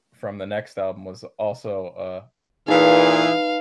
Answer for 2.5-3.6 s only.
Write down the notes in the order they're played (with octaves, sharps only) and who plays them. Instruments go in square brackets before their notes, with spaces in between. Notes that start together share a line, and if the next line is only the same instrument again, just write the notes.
[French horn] A#2 [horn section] E3 G#4 [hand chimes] D#4 B4 [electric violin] F5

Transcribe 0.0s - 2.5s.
from the next album was also uh,